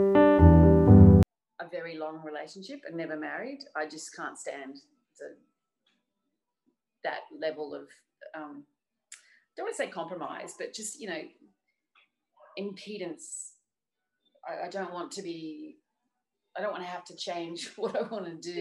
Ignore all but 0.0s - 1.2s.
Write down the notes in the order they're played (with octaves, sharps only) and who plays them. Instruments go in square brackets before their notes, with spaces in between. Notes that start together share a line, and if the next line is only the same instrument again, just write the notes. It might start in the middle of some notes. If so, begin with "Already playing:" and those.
Already playing: [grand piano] G3
D4
[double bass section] E2 [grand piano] D4
[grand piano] G3
[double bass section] E2 G2 [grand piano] B3